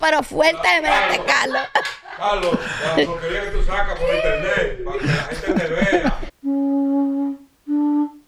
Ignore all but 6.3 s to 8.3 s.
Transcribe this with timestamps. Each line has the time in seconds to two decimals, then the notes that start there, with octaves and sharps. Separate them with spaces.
6.43 C#4
7.67 D4